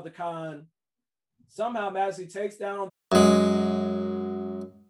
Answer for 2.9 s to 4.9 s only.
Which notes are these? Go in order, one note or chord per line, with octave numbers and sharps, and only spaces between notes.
F#2 G#3